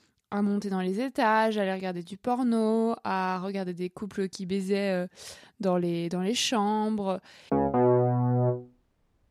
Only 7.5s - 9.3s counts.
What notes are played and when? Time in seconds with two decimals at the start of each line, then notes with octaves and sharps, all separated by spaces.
7.52 C#2 C#3
7.74 B2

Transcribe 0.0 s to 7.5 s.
à monter dans les étages, à aller regarder du porno, à regarder des couples qui baisaient euh, dans les dans les chambres.